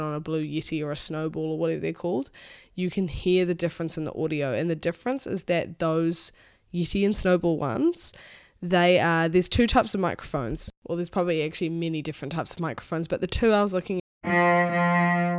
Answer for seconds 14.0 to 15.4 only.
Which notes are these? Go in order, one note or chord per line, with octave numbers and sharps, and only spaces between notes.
F3
F3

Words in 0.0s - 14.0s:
on a Blue Yeti or a Snowball or whatever they're called, you can hear the difference in the audio. And the difference is that those Yeti and Snowball ones, they are there's two types of microphones. Well, there's probably actually many different types of microphones, but the two I was looking